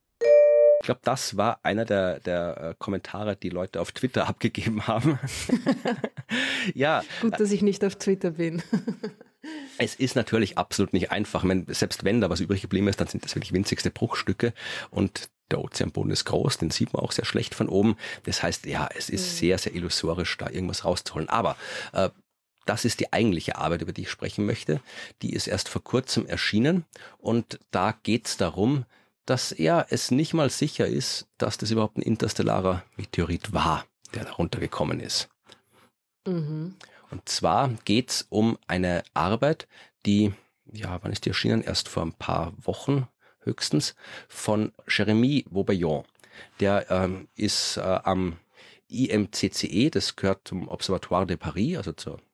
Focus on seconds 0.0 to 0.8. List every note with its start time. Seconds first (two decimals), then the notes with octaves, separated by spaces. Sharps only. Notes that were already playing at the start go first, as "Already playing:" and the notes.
0.21 A#4 D5